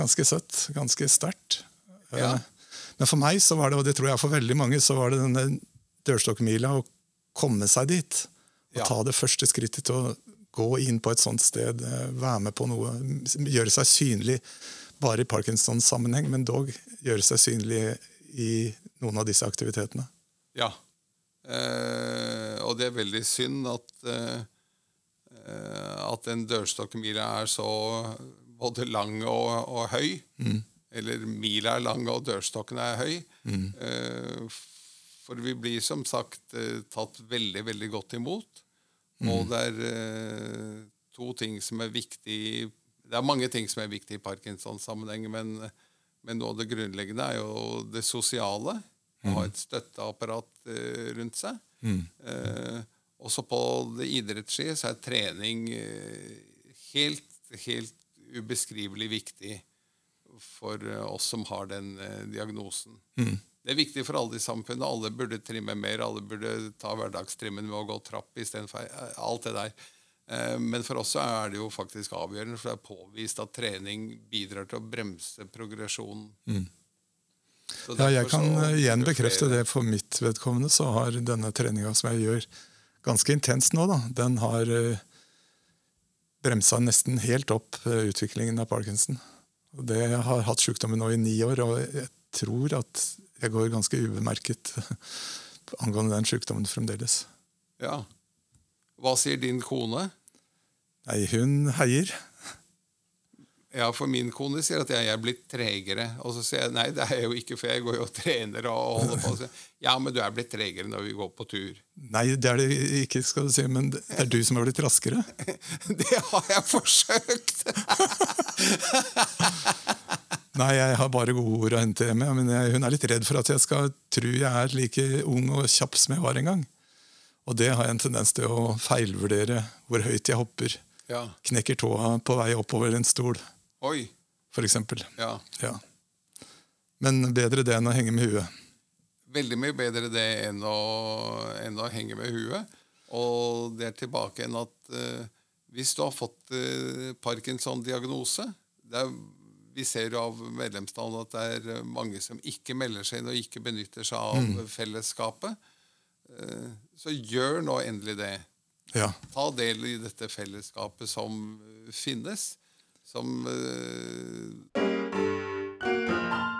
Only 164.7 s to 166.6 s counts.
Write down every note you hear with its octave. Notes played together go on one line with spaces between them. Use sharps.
G3 G#3 A#3 C#4
G2 A4
A#3 F#4 F#6
F#1 F3 F6
A5 C6 F6